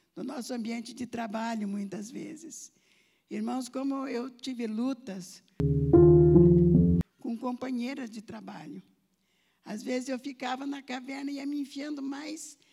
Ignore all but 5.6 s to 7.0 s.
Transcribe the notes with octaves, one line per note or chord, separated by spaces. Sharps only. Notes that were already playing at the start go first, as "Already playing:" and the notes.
Already playing: D#2 C#3
D#2 F4
F3
F2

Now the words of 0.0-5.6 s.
do nosso ambiente de trabalho, muitas vezes. Irmãos, como eu tive lutas